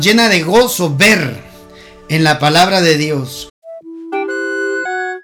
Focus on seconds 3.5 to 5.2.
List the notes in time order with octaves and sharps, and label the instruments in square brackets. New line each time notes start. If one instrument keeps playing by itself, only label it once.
[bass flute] E5
E4
[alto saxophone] D4 [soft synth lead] G4 [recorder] G5
[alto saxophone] C5 [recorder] F#6
[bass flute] F#4 [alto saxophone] F#5 [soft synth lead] G#6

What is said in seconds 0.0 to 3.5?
llena de gozo ver en la palabra de Dios